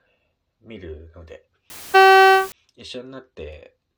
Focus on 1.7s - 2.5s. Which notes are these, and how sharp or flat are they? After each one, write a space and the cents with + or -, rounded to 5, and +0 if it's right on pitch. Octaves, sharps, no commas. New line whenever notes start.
G4 -40